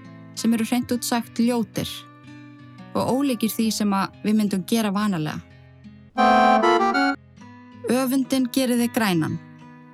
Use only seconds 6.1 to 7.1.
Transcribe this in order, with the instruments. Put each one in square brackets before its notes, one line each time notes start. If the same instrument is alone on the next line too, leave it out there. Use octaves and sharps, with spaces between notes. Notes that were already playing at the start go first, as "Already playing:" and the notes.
[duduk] A3 [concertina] B3 C4 G5
[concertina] A#3 A4 B5 [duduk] F4
[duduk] A#3 [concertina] G4
[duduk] C#4 [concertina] F#5 F6